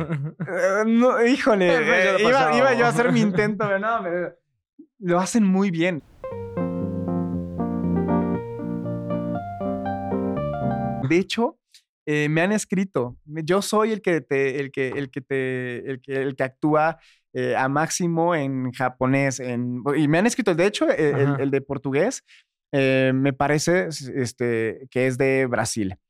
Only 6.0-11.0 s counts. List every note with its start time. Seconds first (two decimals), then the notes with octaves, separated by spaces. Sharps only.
6.24 C5
6.31 G2 A#4
6.57 F3 C4 C5
6.82 G2
7.08 F3 C4
7.33 F2
7.58 F3 A#3 D4
7.83 F2 A#4
7.96 G4
8.08 F3 A#3 D4 A#4
8.22 A#4
8.34 A#2 A#4
8.59 F3 A#3 D4
8.84 A#2 D5
9.10 F3 A#3 D4 D5
9.35 G2 F5
9.61 G3 C4 D5
9.86 G2 G5
10.11 G3 C4 A#4
10.36 D2 D5
10.53 F5
10.61 C3 G3 A#3
10.71 G5